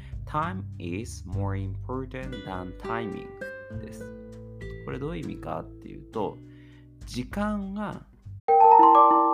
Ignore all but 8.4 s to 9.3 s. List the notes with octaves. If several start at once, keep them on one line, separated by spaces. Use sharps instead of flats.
A#4 G5
A#4 A5
A#5
E4 C6
D5 D6
E4